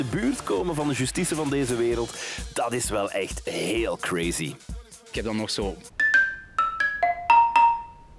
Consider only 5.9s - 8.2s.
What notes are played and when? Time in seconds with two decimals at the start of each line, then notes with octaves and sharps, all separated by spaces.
6.00 A6
6.14 G6
6.59 E6
6.80 G#6
7.03 F5
7.30 A#5
7.56 A#5